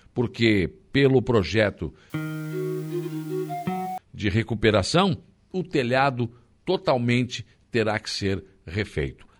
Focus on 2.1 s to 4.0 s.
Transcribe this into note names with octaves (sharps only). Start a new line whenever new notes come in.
D#3
F#4
F4
F4
D#4
F#4
F5
F#3 F#5